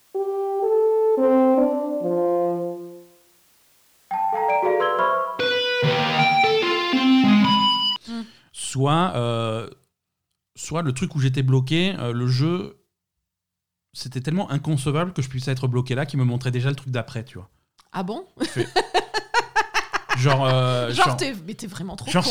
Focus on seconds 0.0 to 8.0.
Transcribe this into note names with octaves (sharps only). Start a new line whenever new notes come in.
G4
A4
C4
D4
F3
G5 A5
A4 F5 G5 A#5
D5 A#5 D7
F#4 G#4 A4 D5 F5
B4 C6 E6 G#6 G7
C5 E5 B5 C#6 F6
B4
D#2
G5
A4
F4
C4
G#3
B5